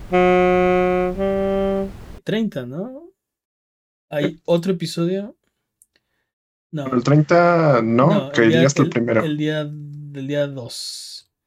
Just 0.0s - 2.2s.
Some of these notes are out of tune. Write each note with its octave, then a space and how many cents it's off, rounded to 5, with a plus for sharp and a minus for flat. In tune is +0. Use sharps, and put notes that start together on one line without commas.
F#3 -35
G3 -10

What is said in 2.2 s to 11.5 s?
30, ¿no? ¿Hay otro episodio? No. Pero el 30, no, No, que el día- hasta el, primero. El día del día 2.